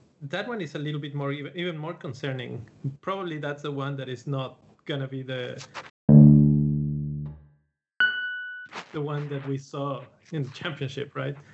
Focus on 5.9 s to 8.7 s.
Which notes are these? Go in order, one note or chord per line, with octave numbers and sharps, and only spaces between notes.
D2
F#6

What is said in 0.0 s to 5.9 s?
that one is a little bit more even, even more concerning. Probably that's the one that is not gonna be the